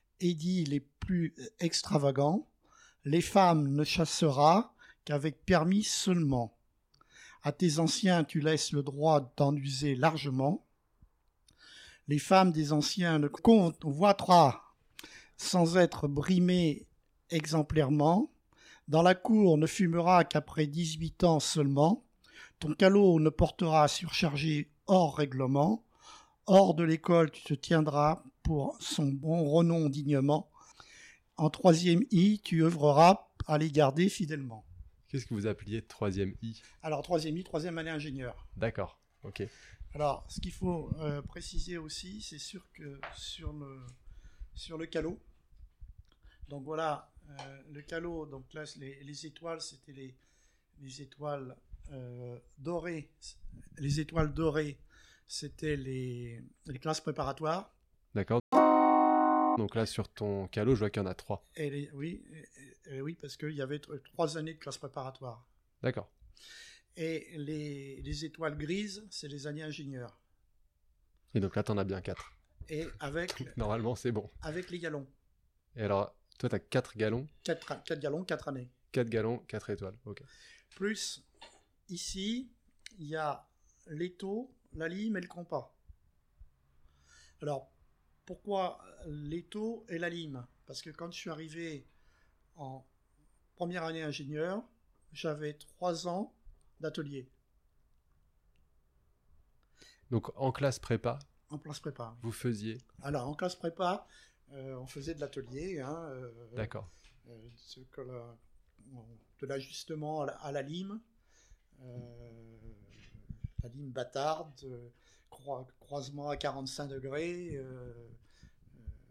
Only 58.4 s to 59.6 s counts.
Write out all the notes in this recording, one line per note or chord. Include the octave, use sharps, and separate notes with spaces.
C4 D#4 F#4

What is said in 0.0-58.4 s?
édits les plus extravagants. Les femmes ne chassera qu'avec permis seulement. À tes anciens, tu laisses le droit d'en user largement. Les femmes des anciens ne convoitera sans être brimées exemplairement. Dans la cour ne fumera qu'après 18 ans seulement. Ton calot ne portera surchargé hors règlement. Hors de l'école, tu te tiendras pour son bon renom dignement. En troisième I, tu œuvreras à les garder fidèlement. Qu'est-ce que vous appeliez troisième I? Alors, troisième I, troisième année ingénieur. D'accord. Ok. Alors, ce qu'il faut euh, préciser aussi, c'est sûr que sur le, sur le calot, donc voilà, euh, le calot, donc là, les, les étoiles, c'était les, les étoiles dorées. Les étoiles dorées, c'était les, les classes préparatoires. D'accord.